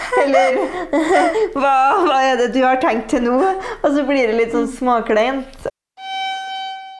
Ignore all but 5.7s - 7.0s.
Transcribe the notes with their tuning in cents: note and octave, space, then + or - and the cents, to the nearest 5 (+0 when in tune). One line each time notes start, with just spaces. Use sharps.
G5 -35